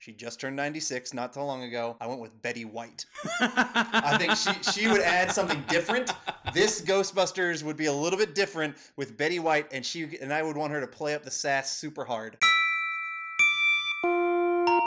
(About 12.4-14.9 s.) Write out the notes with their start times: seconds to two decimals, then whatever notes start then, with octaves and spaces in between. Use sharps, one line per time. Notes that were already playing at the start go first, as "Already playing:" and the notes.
12.42 E6 B6 D7
13.39 D6 D7
14.04 F4
14.67 A#5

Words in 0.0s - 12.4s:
She just turned 96 not too long ago. I went with Betty White. I think she, she would add something different. This Ghostbusters would be a little bit different with Betty White, and she and I would want her to play up the sass super hard.